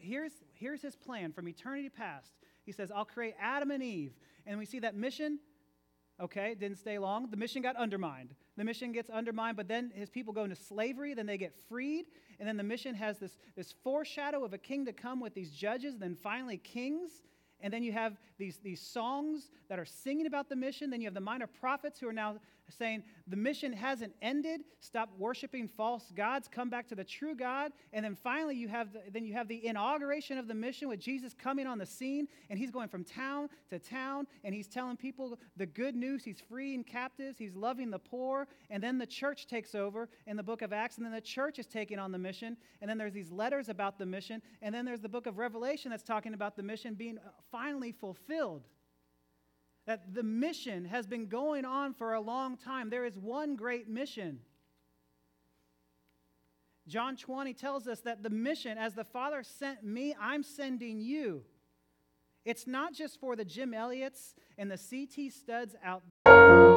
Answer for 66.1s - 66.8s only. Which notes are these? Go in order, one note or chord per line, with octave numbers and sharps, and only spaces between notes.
F#1 A#4 C#5
F#2 F3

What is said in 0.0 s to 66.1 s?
here's, here's his plan from eternity past. He says, I'll create Adam and Eve. And we see that mission, okay, didn't stay long. The mission got undermined. The mission gets undermined, but then his people go into slavery, then they get freed, and then the mission has this, this foreshadow of a king to come with these judges, and then finally kings. And then you have these, these songs that are singing about the mission. Then you have the minor prophets who are now saying, the mission hasn't ended. Stop worshiping false gods. Come back to the true God. And then finally, you have the, then you have the inauguration of the mission with Jesus coming on the scene. And he's going from town to town. And he's telling people the good news. He's freeing captives. He's loving the poor. And then the church takes over in the book of Acts. And then the church is taking on the mission. And then there's these letters about the mission. And then there's the book of Revelation that's talking about the mission being finally fulfilled. That the mission has been going on for a long time. There is one great mission. John 20 tells us that the mission, as the Father sent me, I'm sending you. It's not just for the Jim Elliots and the CT Studds out